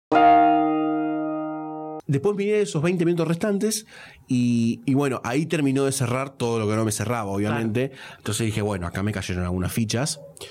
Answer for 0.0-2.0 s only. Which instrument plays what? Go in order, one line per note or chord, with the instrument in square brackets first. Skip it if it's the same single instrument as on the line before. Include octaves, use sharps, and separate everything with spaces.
[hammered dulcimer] D#3 D#5 F5